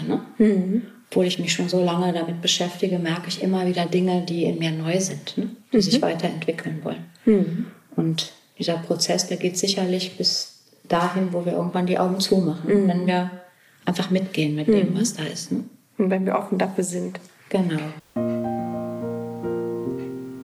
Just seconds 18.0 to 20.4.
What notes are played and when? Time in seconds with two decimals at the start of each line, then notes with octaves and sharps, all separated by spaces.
18.16 A#2 D#5
18.44 G5
18.59 F3
18.73 D#5
19.01 A#2 A#4
19.43 F3 A#4
19.86 C3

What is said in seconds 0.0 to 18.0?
Ne? Mhm. Obwohl ich mich schon so lange damit beschäftige, merke ich immer wieder Dinge, die in mir neu sind, ne? die mhm. sich weiterentwickeln wollen. Mhm. Und dieser Prozess, der geht sicherlich bis dahin, wo wir irgendwann die Augen zumachen, mhm. wenn wir einfach mitgehen mit dem, mhm. was da ist. Ne? Und wenn wir offen dafür sind. Genau.